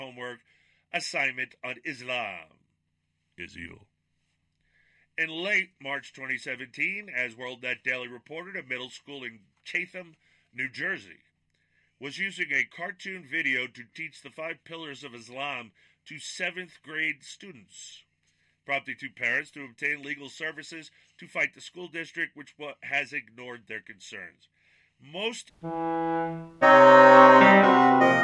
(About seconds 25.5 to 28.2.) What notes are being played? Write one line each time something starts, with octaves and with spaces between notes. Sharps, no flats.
E3
C3 C4 D#4 C#5 D#5
G3
C3 F#4 B4
A#2 F3 D#5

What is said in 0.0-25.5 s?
homework assignment on Islam is evil. In late March 2017, as WorldNet Daily reported, a middle school in Chatham, New Jersey, was using a cartoon video to teach the five pillars of Islam to seventh grade students, prompting two parents to obtain legal services to fight the school district, which has ignored their concerns. Most